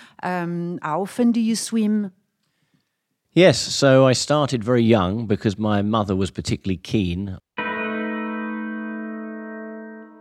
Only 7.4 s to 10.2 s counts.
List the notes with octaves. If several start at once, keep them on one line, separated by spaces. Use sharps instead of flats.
A3 D#4 B4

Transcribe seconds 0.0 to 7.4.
Um, how often do you swim? Yes, so I started very young because my mother was particularly keen